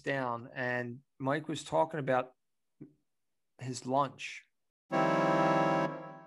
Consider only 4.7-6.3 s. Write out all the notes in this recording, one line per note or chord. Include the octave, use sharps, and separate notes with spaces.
D#3 F3 G3 C4 E4 C#5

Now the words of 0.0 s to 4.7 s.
down, and Mike was talking about his lunch.